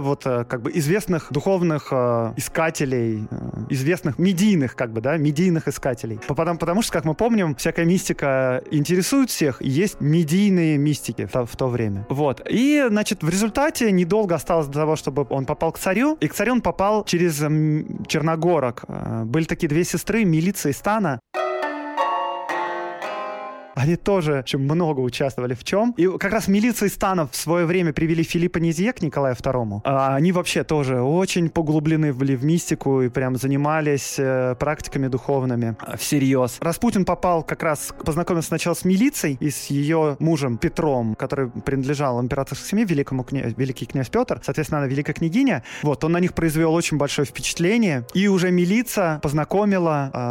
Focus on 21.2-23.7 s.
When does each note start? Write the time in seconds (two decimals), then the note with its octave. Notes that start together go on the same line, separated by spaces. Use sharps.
21.34 F#4 D#5 E5
21.62 D4
21.97 F3 A4 C#5 A#5
22.49 D#3 F3 G#3 A3
23.02 G3 G#3 C4